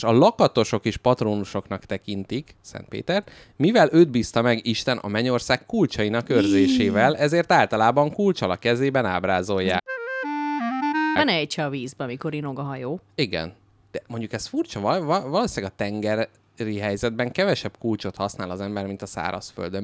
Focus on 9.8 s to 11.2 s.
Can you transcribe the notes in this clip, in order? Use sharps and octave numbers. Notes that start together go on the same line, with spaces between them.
C5
A#4
C5
D4
A#3
C4
D4
D#4